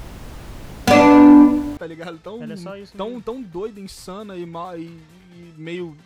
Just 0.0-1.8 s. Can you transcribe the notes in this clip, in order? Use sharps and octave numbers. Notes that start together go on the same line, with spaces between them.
B3 D4